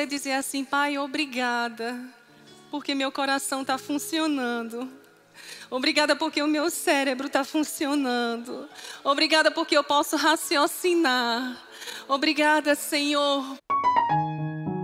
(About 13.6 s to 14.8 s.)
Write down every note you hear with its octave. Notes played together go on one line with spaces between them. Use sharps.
C#6
B5
A#5
D#3 G#5
D#3
F#3